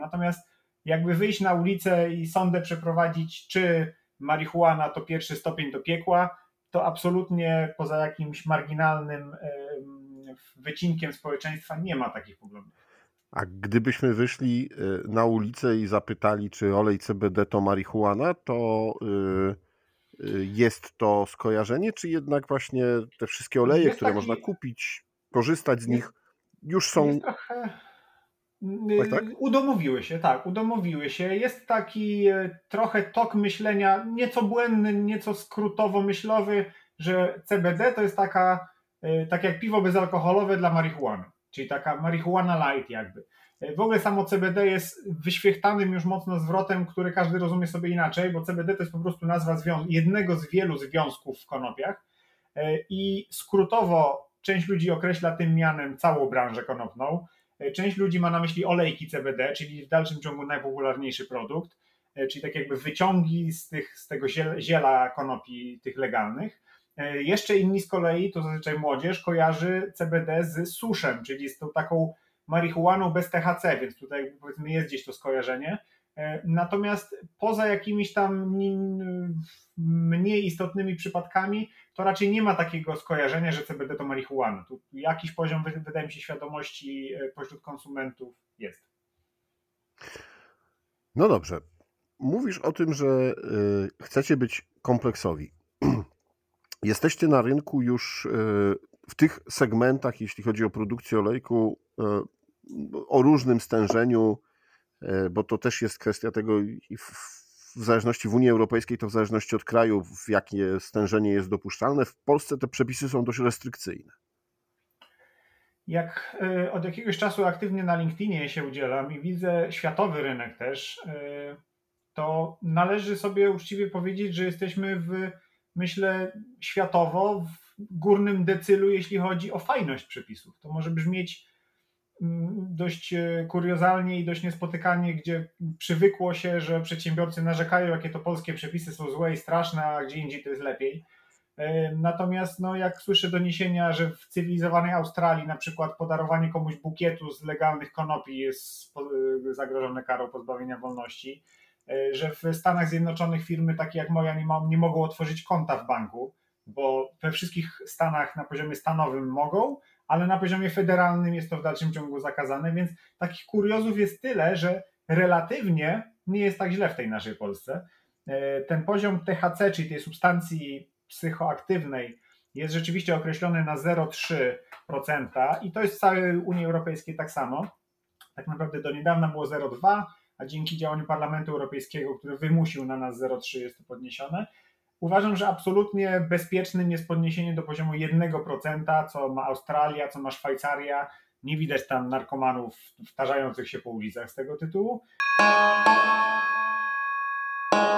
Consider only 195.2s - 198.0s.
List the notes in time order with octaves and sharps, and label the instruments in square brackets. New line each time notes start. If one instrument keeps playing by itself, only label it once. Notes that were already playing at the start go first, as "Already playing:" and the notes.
Already playing: [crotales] C#6 G#6 D#7
[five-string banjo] G#3
A3
G#3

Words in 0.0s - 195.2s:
Natomiast jakby wyjść na ulicę i sądę przeprowadzić, czy marihuana to pierwszy stopień do piekła, to absolutnie poza jakimś marginalnym wycinkiem społeczeństwa nie ma takich problemów. A gdybyśmy wyszli e, na ulicę i zapytali, czy olej CBD to marihuana, to e, jest to skojarzenie, czy jednak właśnie te wszystkie oleje, jest które taki... można kupić, korzystać z nich, już są. Trochę... Tak, tak? Udomowiły się, tak, udomowiły się. Jest taki e, trochę tok myślenia, nieco błędny, nieco skrótowo-myślowy, że CBD to jest taka, e, tak jak piwo bezalkoholowe dla marihuany, czyli taka marihuana light jakby. E, w ogóle samo CBD jest wyświechtanym już mocno zwrotem, który każdy rozumie sobie inaczej, bo CBD to jest po prostu nazwa jednego z wielu związków w konopiach i skrótowo Część ludzi określa tym mianem całą branżę konopną. E, część ludzi ma na myśli olejki CBD, czyli w dalszym ciągu najpopularniejszy produkt, e, czyli tak jakby wyciągi z, tych, z tego ziela konopi tych legalnych. E, jeszcze inni z kolei, to zazwyczaj młodzież, kojarzy CBD z suszem, czyli z tą taką marihuaną bez THC, więc tutaj powiedzmy jest gdzieś to skojarzenie. E, natomiast poza jakimiś tam mniej istotnymi przypadkami, to raczej nie ma takiego skojarzenia, że CBD to marihuana. Tu jakiś poziom, wydaje mi się, świadomości e, pośród konsumentów jest. No dobrze. Mówisz o tym, że e, chcecie być kompleksowi. Jesteście na rynku już w tych segmentach, jeśli chodzi o produkcję olejku, o różnym stężeniu bo to też jest kwestia tego i w, w zależności w Unii Europejskiej, to w zależności od kraju, w jakie stężenie jest dopuszczalne. W Polsce te przepisy są dość restrykcyjne. Jak e, od jakiegoś czasu aktywnie na LinkedInie się udzielam i widzę światowy rynek też, e, to należy sobie uczciwie powiedzieć, że jesteśmy w, myślę, światowo w górnym decylu, jeśli chodzi o fajność przepisów. To może brzmieć dość e, kuriozalnie i dość niespotykanie, gdzie przywykło się, że przedsiębiorcy narzekają, jakie to polskie przepisy są złe i straszne, a gdzie indziej to jest lepiej. E, natomiast no, jak słyszę doniesienia, że w cywilizowanej Australii na przykład podarowanie komuś bukietu z legalnych konopi jest e, zagrożone karą pozbawienia wolności, że w Stanach Zjednoczonych firmy takie jak moja nie, ma, nie mogą otworzyć konta w banku, bo we wszystkich stanach na poziomie stanowym mogą, ale na poziomie federalnym jest to w dalszym ciągu zakazane, więc takich kuriozów jest tyle, że relatywnie nie jest tak źle w tej naszej Polsce. E, ten poziom THC, czyli tej substancji psychoaktywnej, jest rzeczywiście określony na 0,3% i to jest w całej Unii Europejskiej tak samo. Tak naprawdę do niedawna było 0,2%, a dzięki działaniu Parlamentu Europejskiego, który wymusił na nas 0,3 jest to podniesione. Uważam, że absolutnie bezpiecznym jest podniesienie do poziomu 1%, co ma Australia, co ma Szwajcaria. Nie widać tam narkomanów wtarzających się po ulicach z tego tytułu,